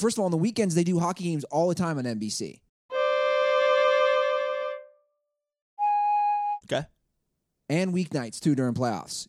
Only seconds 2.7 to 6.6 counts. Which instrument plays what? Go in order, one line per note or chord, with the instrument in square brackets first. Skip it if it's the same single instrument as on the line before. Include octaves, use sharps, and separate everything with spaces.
[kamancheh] C5 D5
[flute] G#5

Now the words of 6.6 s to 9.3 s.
Okay. and weeknights too during playoffs.